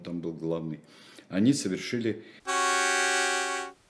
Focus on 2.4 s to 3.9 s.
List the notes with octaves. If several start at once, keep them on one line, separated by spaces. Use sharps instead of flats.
C#4 F#4 G4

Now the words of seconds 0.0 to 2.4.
там был главный, они совершили